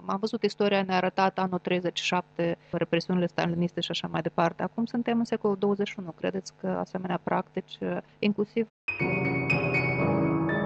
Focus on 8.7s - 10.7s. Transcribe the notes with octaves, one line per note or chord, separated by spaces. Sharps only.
D#7
F#1 E2 C3 F#3 C#7
C#7
F#1 E2 C3 F#3 D#7
C#7
G#1 F#2 E3 G#3
E3 G#3 A6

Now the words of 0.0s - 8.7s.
am văzut istoria ne-a arătat anul 37, represiunile staliniste și așa mai departe. Acum suntem în secolul 21. Credeți că asemenea practici, uh, inclusiv